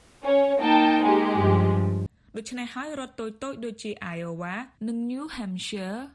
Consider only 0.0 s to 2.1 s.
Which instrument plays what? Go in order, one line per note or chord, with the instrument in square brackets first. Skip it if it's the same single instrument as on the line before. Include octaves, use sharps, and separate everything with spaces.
[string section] C#4 C#5
[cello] A#3 D#4 [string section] G5 A5
[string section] G#3 G4
[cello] G2 F3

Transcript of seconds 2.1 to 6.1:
ដូច្នេះហើយរដ្ឋតូចៗដូចជា Iowa និង New Hampshire